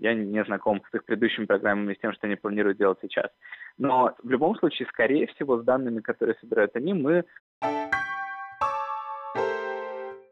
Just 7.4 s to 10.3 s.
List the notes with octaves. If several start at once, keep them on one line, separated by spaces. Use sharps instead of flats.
D4 A4 E5 G5 A5
G5 C#6 G6 B6
C#5 A5 C#6 D6 E6
A3 G4 A4 A#4 C5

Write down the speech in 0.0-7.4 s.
Я не знаком с их предыдущими программами с тем, что они планируют делать сейчас. Но в любом случае, скорее всего, с данными, которые собирают они, мы